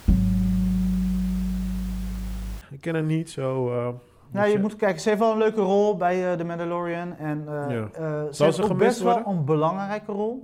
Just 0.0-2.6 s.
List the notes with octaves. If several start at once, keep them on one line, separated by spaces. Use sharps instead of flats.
G#1 F#3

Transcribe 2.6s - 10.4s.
Ik ken haar niet, zo... eh, Nou, dus, je eh, moet kijken, ze heeft wel een leuke rol bij eh The Mandalorian. En eh, Ja. ze heeft ook best wel een belangrijke rol.